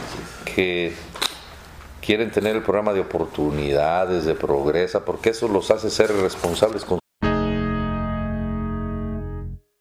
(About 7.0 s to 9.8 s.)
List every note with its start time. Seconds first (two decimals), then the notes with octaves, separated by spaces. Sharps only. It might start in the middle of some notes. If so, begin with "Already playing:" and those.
7.22 F1 D#2 A3 D#4 G#4 D#5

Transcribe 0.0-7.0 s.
que quieren tener el programa de oportunidades, de progresa, porque eso los hace ser responsables con